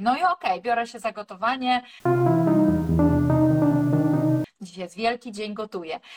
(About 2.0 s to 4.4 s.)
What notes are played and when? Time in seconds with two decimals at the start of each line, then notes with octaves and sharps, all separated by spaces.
2.05 C3 F4
2.26 E3 E4
2.47 G3 D#4
2.68 E2
2.89 E2
2.99 D4
3.10 C3
3.30 C3 D#4
3.51 D#3
3.62 D4
3.71 C3
3.92 D#3 D4
4.13 C3 D#4